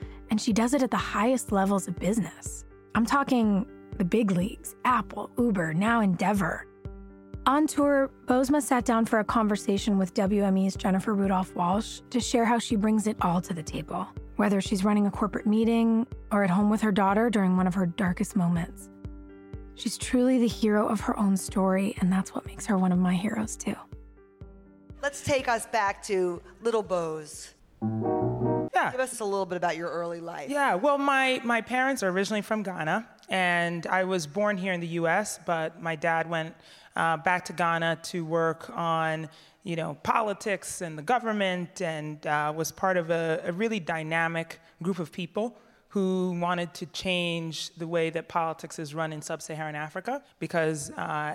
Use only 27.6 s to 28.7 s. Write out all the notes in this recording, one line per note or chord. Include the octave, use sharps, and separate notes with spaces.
A2
F#3 A#3 D#4 F#4
B1
B2 F#3 A#3 D#4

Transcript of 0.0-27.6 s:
and she does it at the highest levels of business. I'm talking the big leagues Apple, Uber, now Endeavor. On tour, Bozoma sat down for a conversation with WME's Jennifer Rudolph Walsh to share how she brings it all to the table, whether she's running a corporate meeting or at home with her daughter during one of her darkest moments. She's truly the hero of her own story, and that's what makes her one of my heroes, too. Let's take us back to Little Boz.